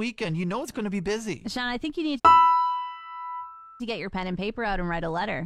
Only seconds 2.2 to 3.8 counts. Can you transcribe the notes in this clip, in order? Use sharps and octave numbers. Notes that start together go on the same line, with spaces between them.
B5 E6